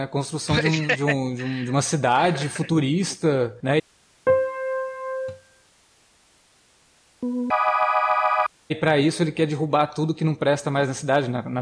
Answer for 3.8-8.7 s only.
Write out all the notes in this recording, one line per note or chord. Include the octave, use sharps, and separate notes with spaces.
C5
B3
D#5 F#5 G#5 B5 D6 D#6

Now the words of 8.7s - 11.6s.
E para isso ele quer derrubar tudo que não presta mais na cidade, na, na